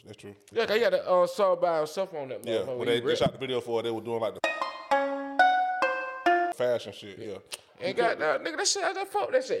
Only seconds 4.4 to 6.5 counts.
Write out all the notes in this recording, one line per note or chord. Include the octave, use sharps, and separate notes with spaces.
D#5
C6
C#4
F#5
C5
F4